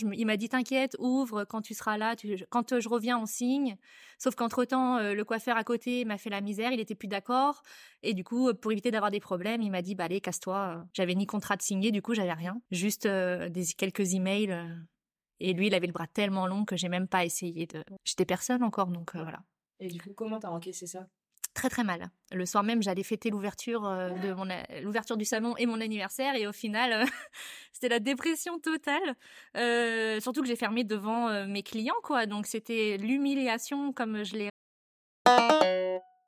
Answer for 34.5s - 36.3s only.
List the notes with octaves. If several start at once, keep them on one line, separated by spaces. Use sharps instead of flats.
B3
A#3
D#4
F#3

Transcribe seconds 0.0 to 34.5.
Je, il m'a dit t'inquiète, ouvre quand tu seras là. Quand je reviens, on signe. Sauf qu'entre temps, euh, le coiffeur à côté m'a fait la misère. Il était plus d'accord. Et du coup, pour éviter d'avoir des problèmes, il m'a dit bah allez casse-toi. J'avais ni contrat de signé, du coup j'avais rien, juste euh, des quelques emails. Euh. et lui, il avait le bras tellement long que j'ai même pas essayé de. J'étais personne encore, donc voilà. Et du coup, comment t'as encaissé ça? Très très mal. Le soir même, j'allais fêter l'ouverture euh, de mon l'ouverture du salon et mon anniversaire et au final, euh, c'était la dépression totale. Euh, surtout que j'ai fermé devant mes clients quoi, donc c'était l'humiliation comme je l'ai